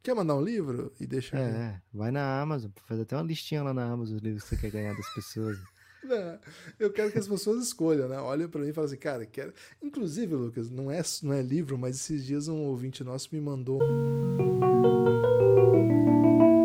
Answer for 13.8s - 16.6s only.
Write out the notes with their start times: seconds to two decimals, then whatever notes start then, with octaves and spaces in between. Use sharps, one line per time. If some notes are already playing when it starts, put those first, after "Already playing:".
Already playing: C#3 A#4
13.89 A#3
14.06 C#3
14.23 F#3
14.39 B2 F#4
14.56 B2
14.62 F#4
14.73 A#3
14.84 A#4
14.90 A#3
15.06 A#2 A#4
15.23 A#2 B4
15.40 A#2 G4
15.57 A#2 F#4
15.74 G3 E4
15.90 A#3 D4
16.07 A#3 D4
16.24 A#3 E4
16.40 A#3 E4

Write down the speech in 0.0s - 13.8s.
Quer mandar um livro? E deixa. É, vai na Amazon, faz até uma listinha lá na Amazon dos livros que você quer ganhar das pessoas. Não, eu quero que as pessoas escolham, né? Olhem pra mim e falem assim, cara, quero. Inclusive, Lucas, não é, não é livro, mas esses dias um ouvinte nosso me mandou